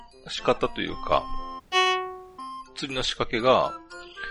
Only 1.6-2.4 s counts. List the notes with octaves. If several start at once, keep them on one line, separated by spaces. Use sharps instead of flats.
F#4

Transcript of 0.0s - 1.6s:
仕方というか、